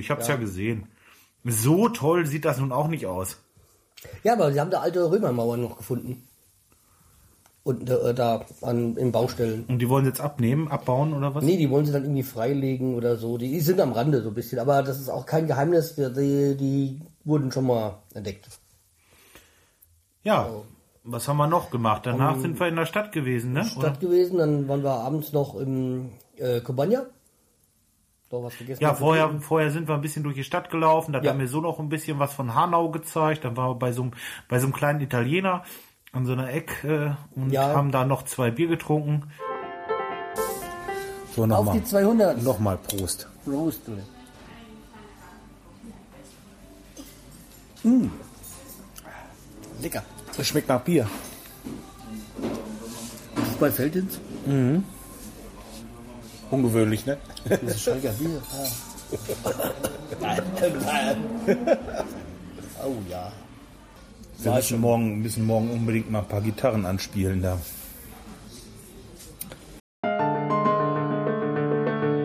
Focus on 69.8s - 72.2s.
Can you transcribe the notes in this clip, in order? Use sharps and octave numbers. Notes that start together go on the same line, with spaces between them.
G#3 F5
D3 A5
D3
G#3 C6
G#3 C6
D3
D3
G#3
A3
D3
D3
A3
A3
D3